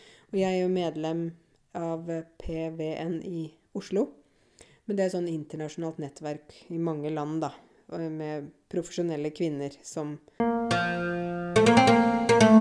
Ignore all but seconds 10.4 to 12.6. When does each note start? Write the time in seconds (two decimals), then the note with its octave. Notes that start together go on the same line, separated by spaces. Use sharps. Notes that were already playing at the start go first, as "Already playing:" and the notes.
Already playing: A#3
10.71 F3
11.56 A3
11.66 A#3
11.77 C4
11.87 A#3
12.29 A#3
12.41 A3